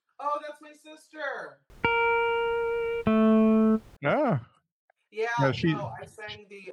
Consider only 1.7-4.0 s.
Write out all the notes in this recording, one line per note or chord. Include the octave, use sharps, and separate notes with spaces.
A#4
A3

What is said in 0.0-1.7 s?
Oh, that's my sister.